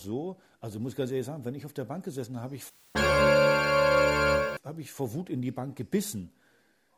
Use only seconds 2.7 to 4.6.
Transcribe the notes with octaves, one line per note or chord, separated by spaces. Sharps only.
D2 D4 C5 C#5 F6 D7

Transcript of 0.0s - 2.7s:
so. Also muss ich ganz ehrlich sagen, wenn ich auf der Bank gesessen habe, habe ich,